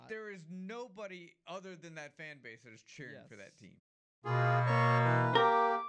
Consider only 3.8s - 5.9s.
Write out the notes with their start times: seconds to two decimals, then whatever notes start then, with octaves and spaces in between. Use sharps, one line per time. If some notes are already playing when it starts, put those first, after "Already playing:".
4.25 B2 A#3 F4 G#4
4.67 A#3 C#5 C#6
5.05 E3 B4
5.35 A#3 G4 A#4 D6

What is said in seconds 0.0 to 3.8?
But there is nobody other than that fan base that is cheering for that team.